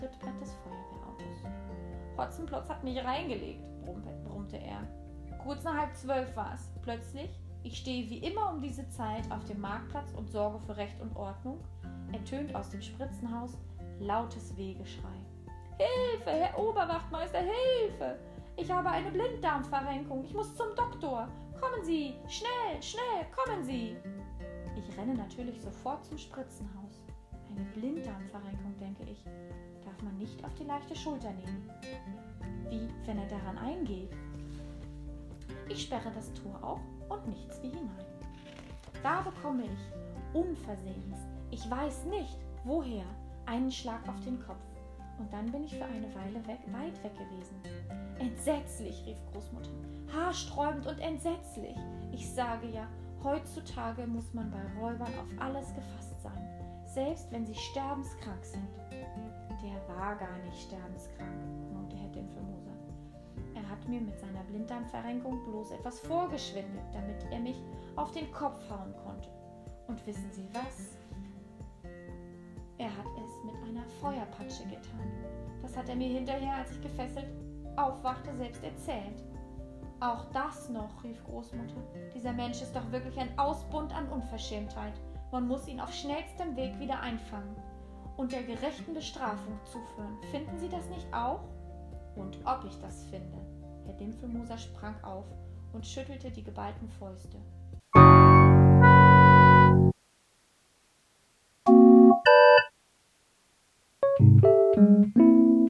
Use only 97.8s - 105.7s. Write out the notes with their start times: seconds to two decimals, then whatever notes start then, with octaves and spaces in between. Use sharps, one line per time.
97.95 F#1 F#2 C#6 D#6
98.82 B4
101.67 A#3 C4 F#4
102.26 B4 D5 A5 B5 G6
104.03 C#5
104.20 G#2 C3
104.43 G4 A4 E5
104.77 G3 G#3
105.16 A#3 C4 E4